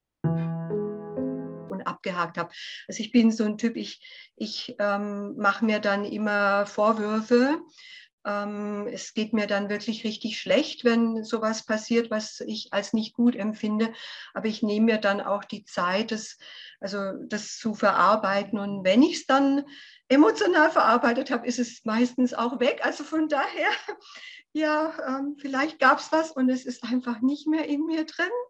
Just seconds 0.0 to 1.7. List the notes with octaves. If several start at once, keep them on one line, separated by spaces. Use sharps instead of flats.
E3
G#3
C4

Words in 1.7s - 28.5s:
und abgehakt habe. Also ich bin so ein Typ, ich, ich ähm, mache mir dann immer Vorwürfe ähm, es geht mir dann wirklich richtig schlecht, wenn sowas passiert, was ich als nicht gut empfinde. Aber ich nehme mir dann auch die Zeit, das, also das zu verarbeiten. Und wenn ich es dann emotional verarbeitet habe, ist es meistens auch weg. Also von daher, ja, ähm, vielleicht gab es was und es ist einfach nicht mehr in mir drin.